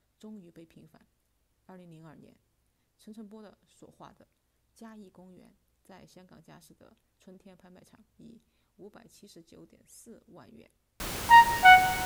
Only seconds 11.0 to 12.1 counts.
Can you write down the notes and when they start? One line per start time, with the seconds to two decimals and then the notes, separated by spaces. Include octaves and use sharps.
11.30 A#5
11.64 F#5